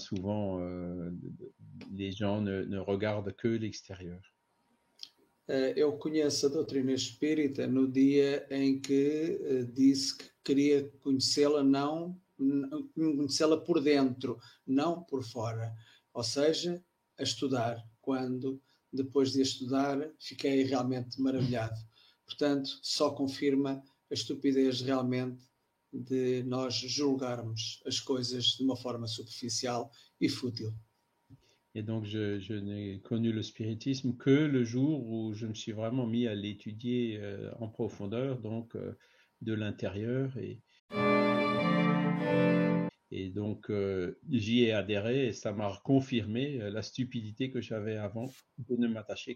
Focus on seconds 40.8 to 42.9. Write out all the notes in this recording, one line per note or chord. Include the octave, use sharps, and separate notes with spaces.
B2 G#3 D4 D5
D3 F3 A3 C4
C3 F3 A3 D4 B4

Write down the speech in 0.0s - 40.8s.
souvent, euh, les gens ne, ne regardent que l'extérieur. Eu conheço a doutrina espírita no dia em que disse que queria conhecê-la não conhecê-la por dentro, não por fora. Ou seja, a estudar quando depois de estudar, fiquei realmente maravilhado. Portanto, só confirma a estupidez realmente de nós julgarmos as coisas de uma forma superficial e fútil. Et donc, je, je n'ai connu le spiritisme que le jour où je me suis vraiment mis à l'étudier euh, en profondeur, donc euh, de l'intérieur. Et,